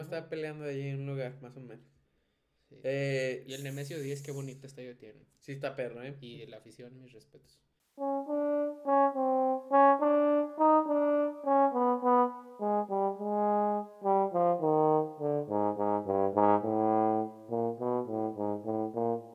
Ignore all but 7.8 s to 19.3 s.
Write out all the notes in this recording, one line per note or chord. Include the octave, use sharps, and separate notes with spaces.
C#4
D4
C#4
C4
C#4
D4
D#4
D4
C#4
B3
B3
G#3
G3
G#3
G3
F3
D#3
D3
G#2
G#2
G2
G#2
A2
A#2
B2
A2
G#2
A2
A#2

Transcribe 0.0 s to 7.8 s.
Está peleando ahí en un lugar, más o menos. Eh, y el Nemesio 10, qué bonito estadio tiene. Sí, está perro, ¿eh? Y la afición, mis respetos.